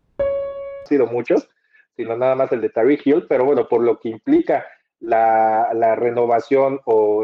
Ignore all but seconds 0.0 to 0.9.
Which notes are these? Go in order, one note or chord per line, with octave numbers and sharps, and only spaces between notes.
C#5